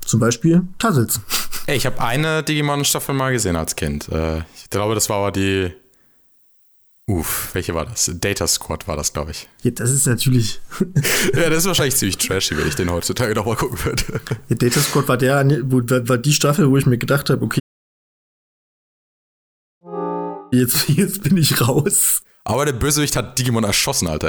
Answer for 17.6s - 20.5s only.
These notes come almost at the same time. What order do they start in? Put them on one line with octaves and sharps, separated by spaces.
F3 G#4 G4 D4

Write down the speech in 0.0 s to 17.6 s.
Zum Beispiel Tassels. Ich habe eine Digimon-Staffel mal gesehen als Kind. Äh, ich glaube, das war aber die. Uff, welche war das? Data Squad war das, glaube ich. Ja, das ist natürlich. ja, das ist wahrscheinlich ziemlich trashy, wenn ich den heutzutage nochmal gucken würde. Ja, Data Squad war der, wo, war die Staffel, wo ich mir gedacht habe, okay,